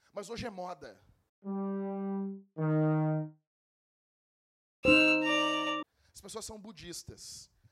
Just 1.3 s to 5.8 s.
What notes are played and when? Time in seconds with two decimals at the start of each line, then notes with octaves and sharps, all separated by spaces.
1.45 G3
2.58 D#3
4.85 D#4 C5 E6 F6
5.23 D5 A#5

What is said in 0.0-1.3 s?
Mas hoje é moda.